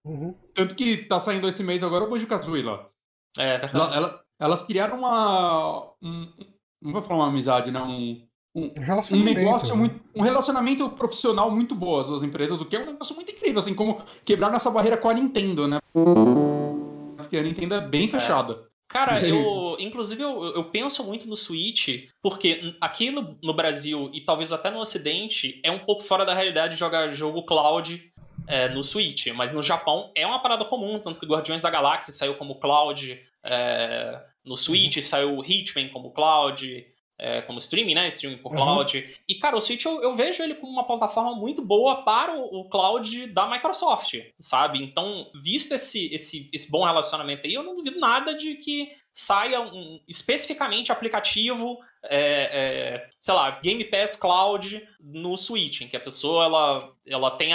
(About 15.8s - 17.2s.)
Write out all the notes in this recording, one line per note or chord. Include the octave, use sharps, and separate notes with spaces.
E3
F3
A2
B2
D3